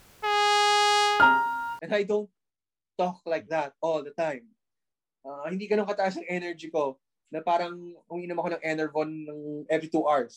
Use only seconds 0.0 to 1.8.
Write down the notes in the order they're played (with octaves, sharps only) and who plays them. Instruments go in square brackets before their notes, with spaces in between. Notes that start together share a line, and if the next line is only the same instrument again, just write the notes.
[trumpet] G#4
[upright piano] A#5 F6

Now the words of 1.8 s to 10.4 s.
And I don't talk like that all the time. Uh, hindi ganun kataas ang energy ko na parang uminom ako ng Enervon ng every two hours.